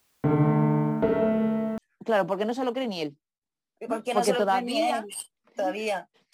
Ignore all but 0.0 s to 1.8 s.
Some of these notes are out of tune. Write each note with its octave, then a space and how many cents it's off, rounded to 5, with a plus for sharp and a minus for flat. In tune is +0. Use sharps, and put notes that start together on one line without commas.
D#3 -45 A3 +5
A3 +0 A#4 +0 E5 +0